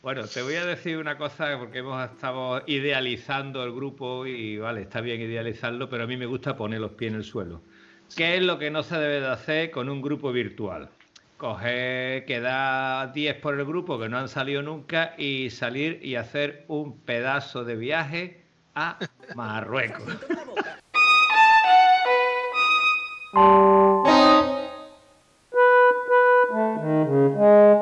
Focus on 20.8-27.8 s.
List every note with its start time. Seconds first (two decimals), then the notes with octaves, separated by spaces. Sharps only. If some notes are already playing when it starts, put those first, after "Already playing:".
20.95 D#6
21.32 A5
21.67 F#5
22.08 B4
22.55 D#6
23.36 G3 A5 C6
24.05 C4 C#4 D#4
25.54 B4
26.08 B4
26.51 A3
26.76 D#3
27.03 C#3
27.35 G#3